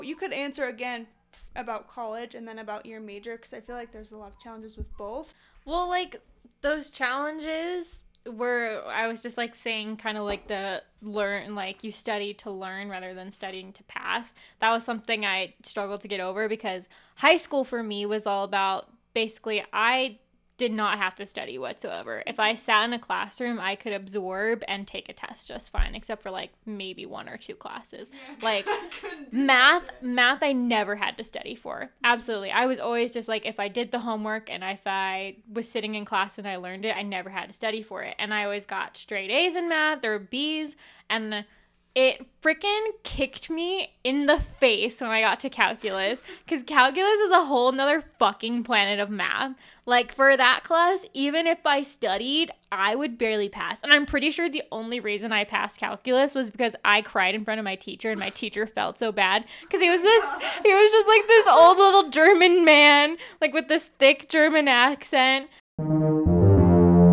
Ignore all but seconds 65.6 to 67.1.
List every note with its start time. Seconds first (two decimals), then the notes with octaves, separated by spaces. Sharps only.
65.79 D#3
65.90 D#3
66.00 D#3
66.26 F2
66.41 G2
66.57 F2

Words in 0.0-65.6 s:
You could answer again about college and then about your major because I feel like there's a lot of challenges with both. Well, like those challenges where I was just like saying kind of like the learn like you study to learn rather than studying to pass. That was something I struggled to get over because high school for me was all about basically I did not have to study whatsoever. If I sat in a classroom, I could absorb and take a test just fine, except for like maybe one or two classes. Yeah, like math, math I never had to study for. Absolutely. I was always just like if I did the homework and if I was sitting in class and I learned it, I never had to study for it. And I always got straight A's in math or B's and it freaking kicked me in the face when I got to calculus because calculus is a whole nother fucking planet of math. Like for that class, even if I studied, I would barely pass. And I'm pretty sure the only reason I passed calculus was because I cried in front of my teacher and my teacher felt so bad. Because he was this he was just like this old little German man like with this thick German accent.